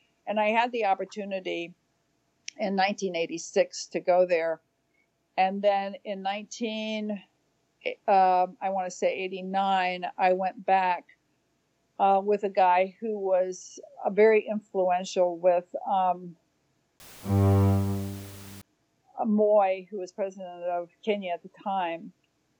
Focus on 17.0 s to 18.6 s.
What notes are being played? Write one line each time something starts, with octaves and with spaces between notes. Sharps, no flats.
G2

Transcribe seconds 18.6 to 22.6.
Moi, who was president of Kenya at the time.